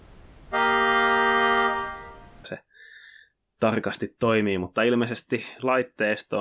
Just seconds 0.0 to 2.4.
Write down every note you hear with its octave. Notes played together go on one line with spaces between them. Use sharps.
A#3 G4 D#5 F5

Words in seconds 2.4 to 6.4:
se tarkasti toimii, mutta ilmeisesti laitteisto